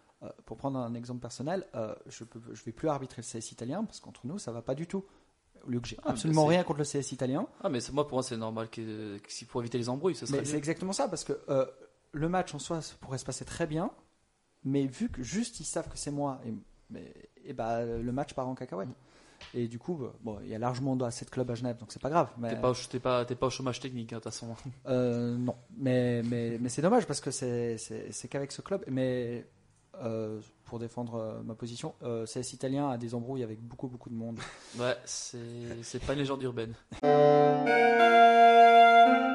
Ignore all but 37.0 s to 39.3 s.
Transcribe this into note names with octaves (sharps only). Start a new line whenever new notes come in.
D3 C4
A#3 F#5
F5
C4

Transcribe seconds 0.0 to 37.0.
Euh, pour prendre un exemple personnel, je peux, je vais plus arbitrer le CS italien parce qu'entre nous, ça va pas du tout. Au lieu que j'ai Ah, absolument rien contre le CS italien, Ah, mais moi, pour moi, c'est normal que, que si pour éviter les embrouilles, ce serait mais c'est exactement ça parce que euh, le match en soi pourrait se passer très bien, mais vu que juste ils savent que c'est moi, et, et bah, le match part en cacahuète. Et du coup, bah, bon, il y a largement assez de clubs à Genève, donc c'est pas grave. Mais... T'es pas, au- t'es pas, t'es pas au chômage technique, hein, de toute façon. Euh, non, mais, mais, mais c'est dommage parce que c'est qu'avec ce club. Mais euh, pour défendre euh, ma position, euh, CS italien a des embrouilles avec beaucoup beaucoup de monde. Ouais, c'est, c'est pas une légende urbaine.